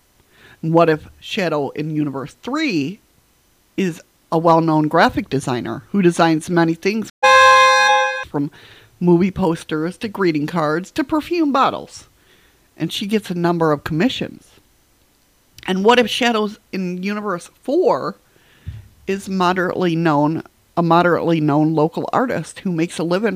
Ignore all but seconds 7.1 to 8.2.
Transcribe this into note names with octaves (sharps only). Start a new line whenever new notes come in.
C5 G#5